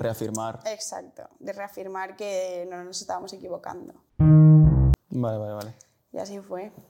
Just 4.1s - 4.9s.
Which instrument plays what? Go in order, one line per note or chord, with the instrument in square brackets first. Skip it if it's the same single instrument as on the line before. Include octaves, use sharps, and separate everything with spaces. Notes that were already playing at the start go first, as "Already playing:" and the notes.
[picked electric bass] D#3
C2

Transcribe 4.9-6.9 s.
Vale, vale, vale. Y así fue.